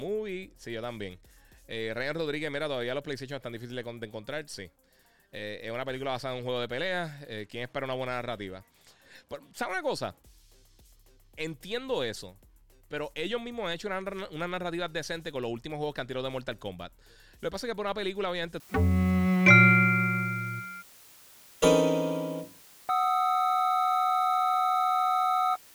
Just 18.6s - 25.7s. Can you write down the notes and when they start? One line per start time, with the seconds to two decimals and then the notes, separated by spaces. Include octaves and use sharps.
18.74 F2 F#3
19.46 A#2 F6 C7 D7
21.62 E3 C4 C#4 D#4 A4 A#4
22.89 F#5 D#6 E6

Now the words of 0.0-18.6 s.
movie. Sí, yo también. Ryan Rodríguez, mira, todavía los PlayStation están difíciles de, encontrar. Sí. es una película basada en un juego de peleas. ¿Quién espera una buena narrativa? ¿Sabes una cosa? entiendo eso. Pero ellos mismos han hecho una, narrativa decente con los últimos juegos que han tirado de Mortal Kombat. Lo que pasa es que por una película, obviamente,